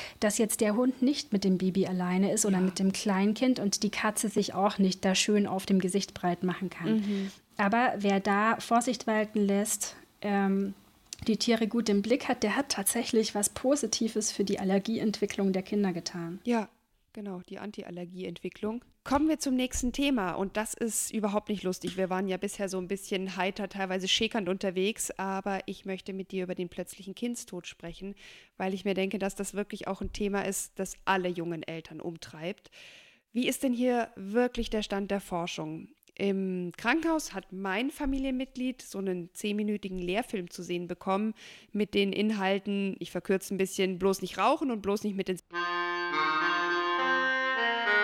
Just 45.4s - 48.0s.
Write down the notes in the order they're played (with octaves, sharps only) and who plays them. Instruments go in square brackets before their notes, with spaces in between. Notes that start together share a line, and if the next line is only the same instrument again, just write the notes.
[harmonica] F3
D#3
F3
F3
C4
A#3
G#3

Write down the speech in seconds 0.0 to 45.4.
dass jetzt der Hund nicht mit dem Baby alleine ist oder ja. mit dem Kleinkind und die Katze sich auch nicht da schön auf dem Gesicht breit machen kann. Mhm. Aber wer da Vorsicht walten lässt, ähm, die Tiere gut im Blick hat, der hat tatsächlich was Positives für die Allergieentwicklung der Kinder getan. Ja, genau, die Anti-Allergie-Entwicklung. Kommen wir zum nächsten Thema und das ist überhaupt nicht lustig. Wir waren ja bisher so ein bisschen heiter, teilweise schäkernd unterwegs, aber ich möchte mit dir über den plötzlichen Kindstod sprechen, weil ich mir denke, dass das wirklich auch ein Thema ist, das alle jungen Eltern umtreibt. Wie ist denn hier wirklich der Stand der Forschung? Im Krankenhaus hat mein Familienmitglied so einen zehnminütigen Lehrfilm zu sehen bekommen mit den Inhalten, ich verkürze ein bisschen, bloß nicht rauchen und bloß nicht mit ins